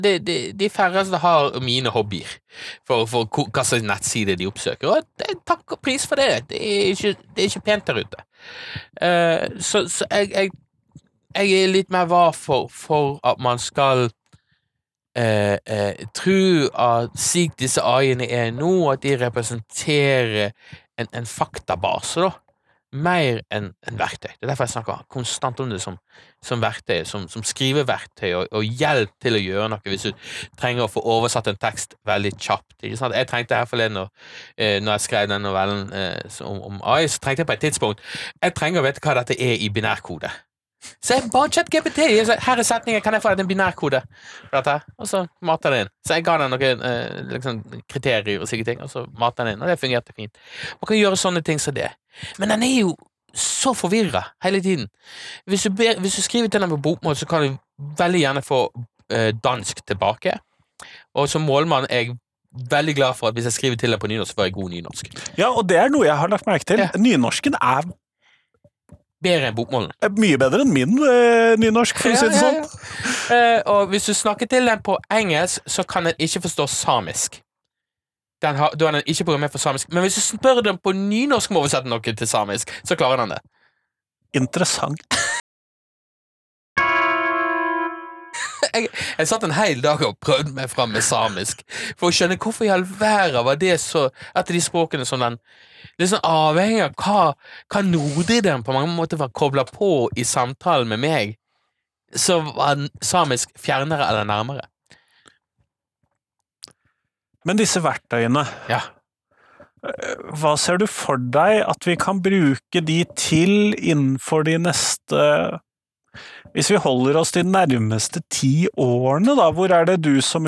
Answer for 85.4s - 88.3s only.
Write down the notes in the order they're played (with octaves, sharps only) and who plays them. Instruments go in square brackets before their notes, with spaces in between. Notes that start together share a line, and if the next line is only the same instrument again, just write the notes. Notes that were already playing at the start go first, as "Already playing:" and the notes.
[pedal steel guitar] E4 F4 C#5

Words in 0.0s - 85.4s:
De, de, de færreste har mine hobbyer for, for hva slags nettside de oppsøker. Og det, takk og pris for det. Det er ikke, det er ikke pent der ute. Uh, så så jeg, jeg, jeg er litt mer var for, for at man skal eh, eh, tro at slik disse AI-ene er nå, at de representerer en, en faktabase, da. Mer enn en verktøy. Det er derfor jeg snakker konstant om det som, som verktøy, som, som skriveverktøy og, og hjelp til å gjøre noe hvis du trenger å få oversatt en tekst veldig kjapt. Ikke sant? Jeg trengte her forleden når, eh, når jeg skrev den novellen eh, om, om AI, så trengte jeg på et tidspunkt Jeg trenger å vite hva dette er i binærkode. Så jeg bare chat GPT. Her er setningen, kan jeg få en binærkode? Og så mater den inn. Så jeg ga den noen eh, liksom, kriterier og slike ting, og så mater den inn, og det fungerte fint. Man kan gjøre sånne ting som det. Men den er jo så forvirra hele tiden. Hvis du, ber, hvis du skriver til den på bokmål, så kan du veldig gjerne få eh, dansk tilbake. Og som målmann er jeg veldig glad for at hvis jeg skriver til den på nynorsk, så får jeg god nynorsk. Ja, og det er noe jeg har lagt merke til. Ja. Nynorsken er Bedre enn bokmålene. er mye bedre enn min eh, nynorsk, for å si det sånn. Eh, og hvis du snakker til den på engelsk, så kan den ikke forstå samisk. Den har, da er den ikke programmert for samisk. Men hvis du spør den på nynorsk om å oversette noe til samisk, så klarer den det. Interessant.